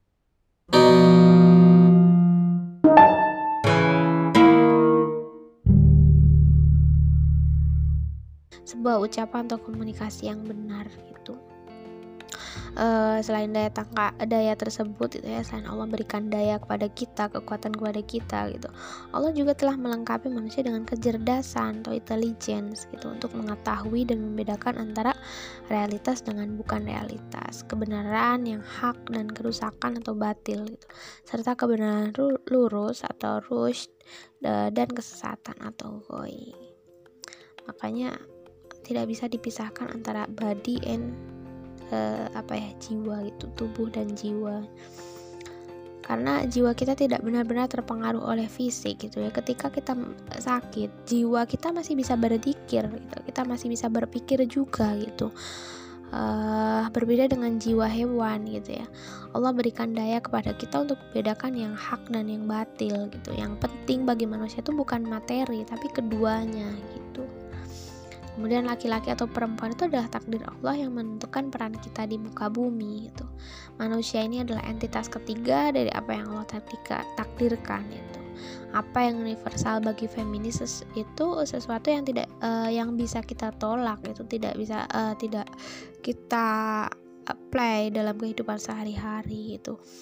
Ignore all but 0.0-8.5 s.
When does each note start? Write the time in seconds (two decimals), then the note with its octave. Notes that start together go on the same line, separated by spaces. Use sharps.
0.73 B2 F3 D#4 D5
2.84 D#4
2.97 A5
3.64 C#3 E3
4.35 D#3 A#3 E4
5.66 D1 G3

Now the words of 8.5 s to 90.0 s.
sebuah ucapan atau komunikasi yang benar uh, selain daya tangka daya tersebut itu ya selain Allah berikan daya kepada kita kekuatan kepada kita gitu. Allah juga telah melengkapi manusia dengan kecerdasan atau intelligence gitu untuk mengetahui dan membedakan antara realitas dengan bukan realitas. Kebenaran yang hak dan kerusakan atau batil gitu serta kebenaran lurus atau rush dan kesesatan atau goi makanya tidak bisa dipisahkan antara body and uh, apa ya jiwa itu tubuh dan jiwa. Karena jiwa kita tidak benar-benar terpengaruh oleh fisik gitu ya. Ketika kita sakit jiwa kita masih bisa berzikir gitu. Kita masih bisa berpikir juga gitu. Uh, berbeda dengan jiwa hewan gitu ya. Allah berikan daya kepada kita untuk membedakan yang hak dan yang batil gitu. Yang penting bagi manusia itu bukan materi tapi keduanya gitu kemudian laki-laki atau perempuan itu adalah takdir Allah yang menentukan peran kita di muka bumi itu manusia ini adalah entitas ketiga dari apa yang Allah takdirkan itu apa yang universal bagi feminis itu sesuatu yang tidak uh, yang bisa kita tolak itu tidak bisa uh, tidak kita apply dalam kehidupan sehari-hari itu